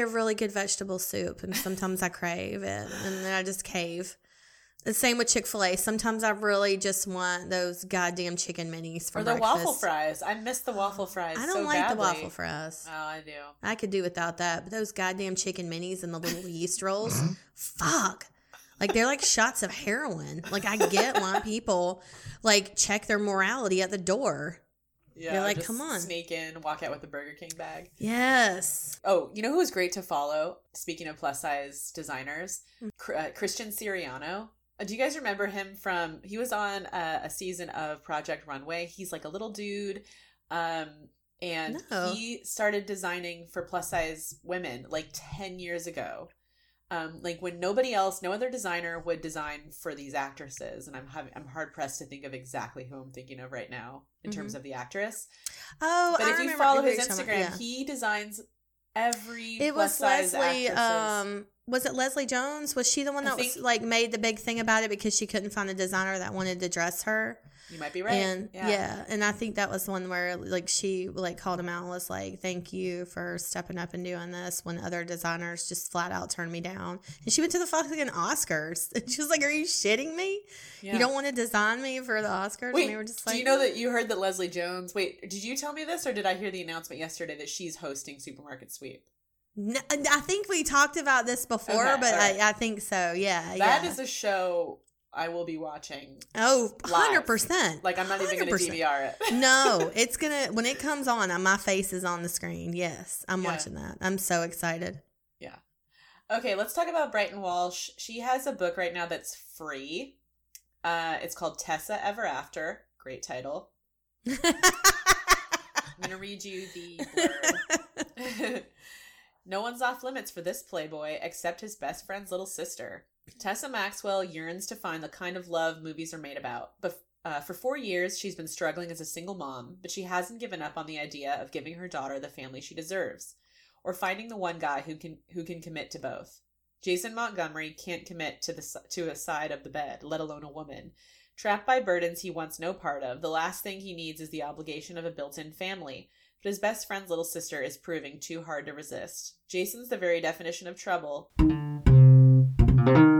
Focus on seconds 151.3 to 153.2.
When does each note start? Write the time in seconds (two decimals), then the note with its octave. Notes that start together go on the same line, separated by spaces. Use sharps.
151.39 D#3
151.49 D3
151.86 C3
152.59 A#2
152.68 C3
152.78 A#2
152.86 C3
152.95 D#3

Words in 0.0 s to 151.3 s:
have really good vegetable soup, and sometimes I crave it, and then I just cave. The same with Chick Fil A. Sometimes I really just want those goddamn chicken minis for or the breakfast. waffle fries i miss the waffle fries I don't so like the waffle fries. oh i do I could do without that, but those goddamn chicken minis and the little yeast rolls, fuck. Like they're like shots of heroin. Like I get why people like check their morality at the door. Yeah, You're like, just come on. sneak in, walk out with the Burger King bag. Yes. Oh, you know who was great to follow? Speaking of plus size designers, Hmm. Uh, Christian Siriano. Uh, do you guys remember him from? He was on a, a season of Project Runway. He's like a little dude, um, and No. he started designing for plus size women like ten years ago. Um, like when nobody else, no other designer would design for these actresses, and I'm having, I'm hard pressed to think of exactly who I'm thinking of right now in terms Mhm. of the actress. Oh, But I if you follow his Instagram. Yeah. he designs every It was Leslie. Um, was it Leslie Jones? Was she the one that was like made the big thing about it because she couldn't find a designer that wanted to dress her? You might be right. And yeah. and I think that was the one where like she like called him out and was like, "Thank you for stepping up and doing this." When other designers just flat out turned me down, and she went to the fucking Oscars, and she was like, "Are you shitting me? Yeah. You don't want to design me for the Oscars?" Wait, and they were just like, do you know that you heard that Leslie Jones? Wait, did you tell me this, or did I hear the announcement yesterday that she's hosting Supermarket Sweep? No, I think we talked about this before, Okay, but alright. I, I think so. Yeah, That yeah. is a show I will be watching. oh, 100%. Like I'm not even going to DVR it. no, it's gonna when it comes on, uh, my face is on the screen. Yes, I'm Yeah. watching that. I'm so excited. Yeah. Okay, let's talk about Brighton Walsh. She has a book right now that's free. Uh, it's called Tessa Ever After. Great title. I'm going to read you the no one's off limits for this playboy except his best friend's little sister. Tessa Maxwell yearns to find the kind of love movies are made about. But uh, for four years, she's been struggling as a single mom, but she hasn't given up on the idea of giving her daughter the family she deserves, or finding the one guy who can who can commit to both. Jason Montgomery can't commit to the to a side of the bed, let alone a woman. Trapped by burdens he wants no part of, the last thing he needs is the obligation of a built-in family. But his best friend's little sister is proving too hard to resist. Jason's the very definition of trouble,